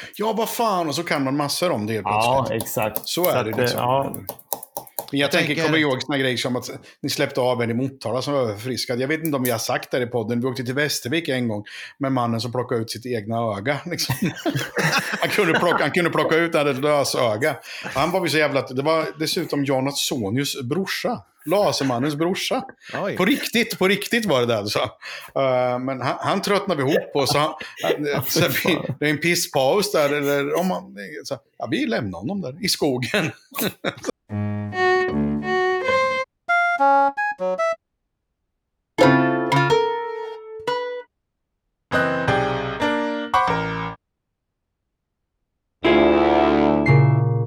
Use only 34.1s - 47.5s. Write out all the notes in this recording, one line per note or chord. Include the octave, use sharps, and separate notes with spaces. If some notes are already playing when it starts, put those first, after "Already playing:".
G#2
F#4
D2
F#4
C5
F5
C#4
G#5
F#3
E5
C#3 C4 E4 F4 A4
C#3 F4
A4 A#4
B4
F#1 E3 C4 D#5 F#6
B1 C3 G#4 D5 G5
A#3 D4 A#4
C5 F#5 B5 C#6 D6
A1 A#4
D2 E4 F4 G#4
A#2 C#3 C7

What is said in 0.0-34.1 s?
Ja, vad fan! Och så kan man massor om det helt plötsligt. Ja, exakt. Så, så är det. Liksom. Ja. Men jag, jag tänker, kommer ihåg såna grejer som att ni släppte av en i Motala som var överförfriskad. Jag vet inte om vi har sagt det i podden. Vi åkte till Västervik en gång med mannen som plockade ut sitt egna öga. Liksom. han, kunde plocka, han kunde plocka ut ett lösöga. Han var ju så jävla... Det var dessutom Jan Sonius brorsa. Lasermannens brorsa. Oj. På riktigt, på riktigt var det det alltså. Uh, men han, han tröttnade vi ihop på. Så, han, så vi, det är en pisspaus där. Eller, om man, så, ja, vi lämnade honom där i skogen.